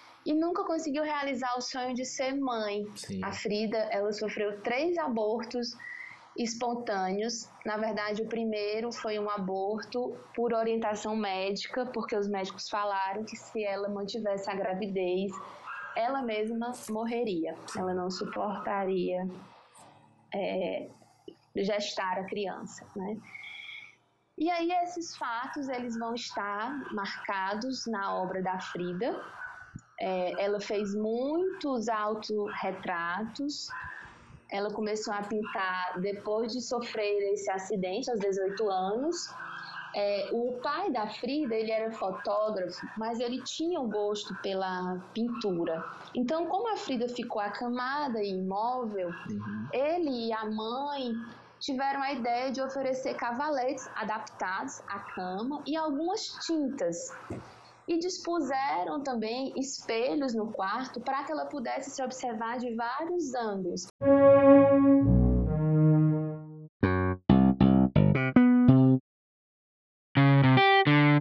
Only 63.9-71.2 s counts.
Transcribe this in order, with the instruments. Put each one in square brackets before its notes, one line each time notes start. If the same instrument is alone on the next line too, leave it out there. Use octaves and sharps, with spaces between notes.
[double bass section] C#4
B1
D#3
[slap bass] F#2
C2
C2
G1
C3
B3
C3
[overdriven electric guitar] C#3
C3
G4
D3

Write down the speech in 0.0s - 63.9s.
e nunca conseguiu realizar o sonho de ser mãe. Sim. A Frida, ela sofreu três abortos espontâneos. Na verdade, o primeiro foi um aborto por orientação médica, porque os médicos falaram que se ela mantivesse a gravidez, ela mesma morreria. Ela não suportaria é, gestar a criança, né? E aí esses fatos eles vão estar marcados na obra da Frida. É, ela fez muitos autorretratos. Ela começou a pintar depois de sofrer esse acidente aos 18 anos. É, o pai da Frida ele era fotógrafo, mas ele tinha o um gosto pela pintura. Então, como a Frida ficou acamada e imóvel, uhum. ele e a mãe tiveram a ideia de oferecer cavaletes adaptados à cama e algumas tintas. E dispuseram também espelhos no quarto para que ela pudesse se observar de vários ângulos.